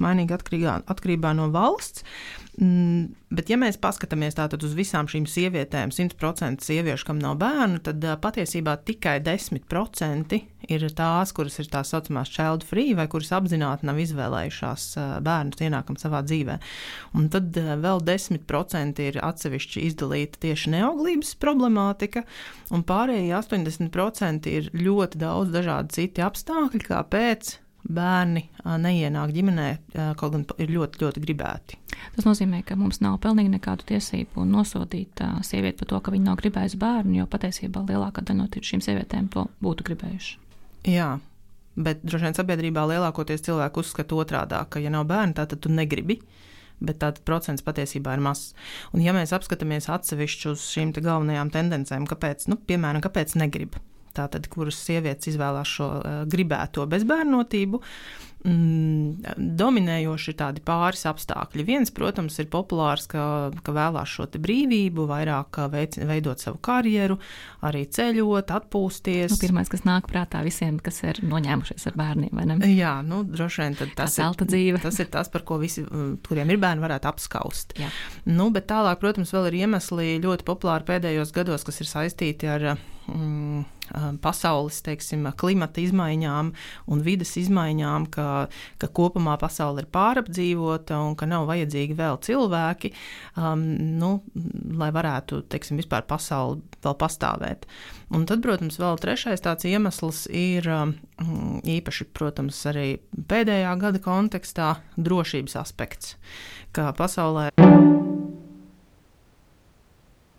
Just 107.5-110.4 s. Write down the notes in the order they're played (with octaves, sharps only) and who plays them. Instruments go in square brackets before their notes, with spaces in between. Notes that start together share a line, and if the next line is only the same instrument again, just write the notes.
[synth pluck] E3 F#3 D4